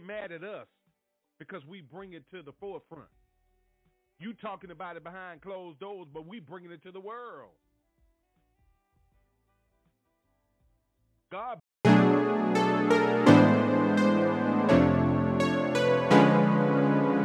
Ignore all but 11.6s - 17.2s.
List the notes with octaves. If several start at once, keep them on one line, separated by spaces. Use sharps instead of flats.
B2 F#3 A3 D4 G#4
A4
A#4
A2 E3 G#3 B3 D4 C5
C5
F2 C3 F3 A3 D4 C#5
C#5
B4
D3 F3 G#3 C#4 B4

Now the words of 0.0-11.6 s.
mad at us because we bring it to the forefront. You talking about it behind closed doors, but we bringing it to the world. God